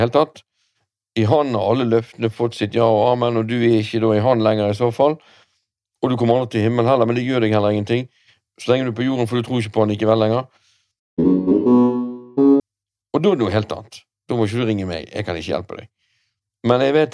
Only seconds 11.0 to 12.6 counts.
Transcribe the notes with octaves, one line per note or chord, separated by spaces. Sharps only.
E2
F#2
F#2
G#2
B2
C#3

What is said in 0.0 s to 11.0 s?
hele tatt. I Han har alle løftene fått sitt ja og amen, og du er ikke da i Han lenger i så fall. Og du kommer aldri til himmelen heller, men det gjør deg heller ingenting. Så lenge du er på jorden, for du tror ikke på Han likevel lenger.